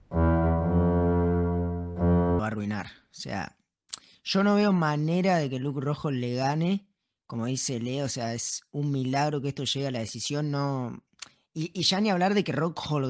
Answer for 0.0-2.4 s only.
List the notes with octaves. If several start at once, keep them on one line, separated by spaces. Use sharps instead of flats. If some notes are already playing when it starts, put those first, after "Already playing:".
E2
F2
F2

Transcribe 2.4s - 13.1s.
va a arruinar. O sea, yo no veo manera de que Luke Rojo le gane como dice Leo, o sea, es un milagro que esto llegue a la decisión, no... Y, ya ni hablar de que Rockhold